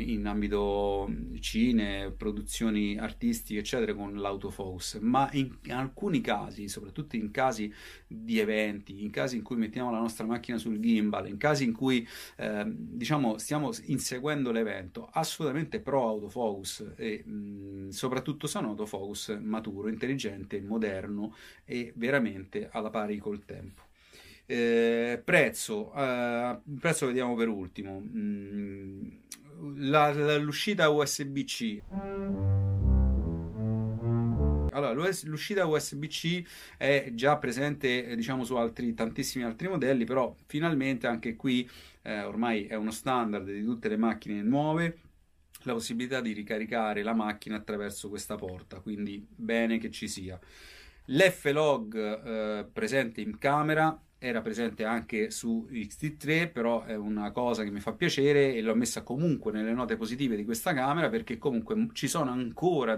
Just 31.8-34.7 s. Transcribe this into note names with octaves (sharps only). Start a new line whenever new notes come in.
G3
G2
C2
E2
A2
A#2
D2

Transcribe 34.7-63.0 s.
Allora, l'uscita USB-C è già presente, diciamo, su altri, tantissimi altri modelli, però finalmente anche qui eh, ormai è uno standard di tutte le macchine nuove la possibilità di ricaricare la macchina attraverso questa porta, quindi bene che ci sia. L'F-Log eh, presente in camera era presente anche su XT3, però è una cosa che mi fa piacere e l'ho messa comunque nelle note positive di questa camera perché comunque ci sono ancora